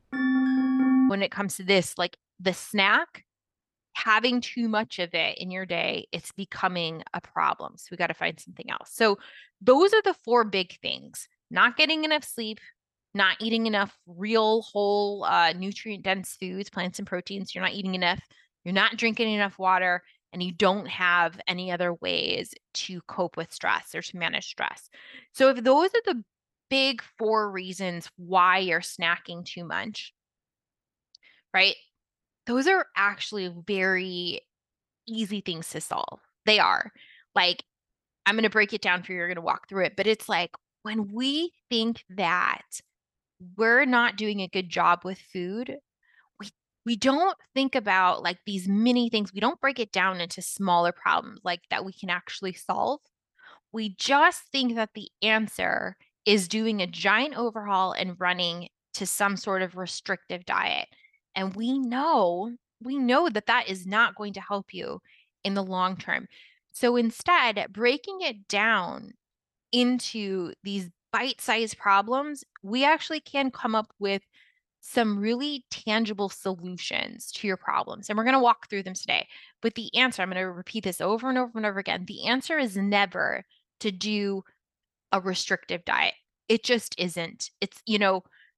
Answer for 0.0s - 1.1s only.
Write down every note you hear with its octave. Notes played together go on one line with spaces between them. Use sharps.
C4 A6
C4
G#6
C4
C4